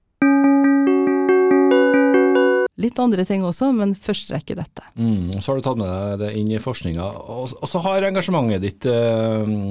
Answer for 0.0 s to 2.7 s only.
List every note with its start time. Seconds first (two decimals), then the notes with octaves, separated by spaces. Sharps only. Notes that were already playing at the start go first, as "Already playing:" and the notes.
0.22 C#4
0.44 C#4
0.64 C#4
0.87 F#4
1.07 C#4
1.29 F#4
1.51 C#4
1.71 B4
1.94 C#4
2.14 F#4
2.35 B4